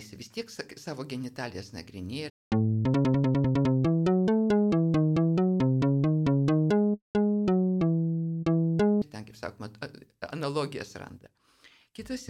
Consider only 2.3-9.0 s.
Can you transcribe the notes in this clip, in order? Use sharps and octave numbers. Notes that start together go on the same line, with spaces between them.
A2
C3
C#3
C3
C#3
C3
C#3
C3
C#3
C3
E3
F#3
A3
G#3
E3
D#3
E3
F#3
C3
C#3
D#3
C#3
D#3
G#3
G#3
F#3
E3
E3
G#3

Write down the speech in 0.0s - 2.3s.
jis vis tiek savo genitalijas nagrinėja